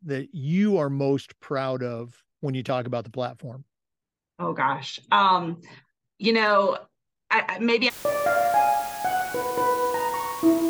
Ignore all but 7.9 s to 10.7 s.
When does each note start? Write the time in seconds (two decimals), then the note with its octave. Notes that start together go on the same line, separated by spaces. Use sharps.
8.05 D5
8.26 F5
8.54 G#5
9.05 F#5
9.34 B4
9.58 B4
9.94 A#5
10.14 C#6
10.43 E4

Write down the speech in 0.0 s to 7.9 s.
that you are most proud of when you talk about the platform? Oh gosh, um, you know, I, maybe